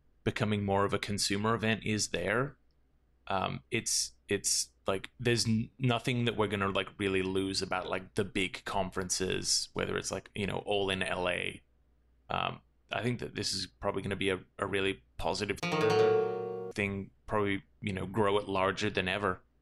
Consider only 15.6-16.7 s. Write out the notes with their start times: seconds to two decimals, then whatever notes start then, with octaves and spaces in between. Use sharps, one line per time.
15.63 F3
15.72 D#3
15.81 A2
15.90 F#3
15.99 A#2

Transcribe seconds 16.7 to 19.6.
thing. Probably you know grow it larger than ever.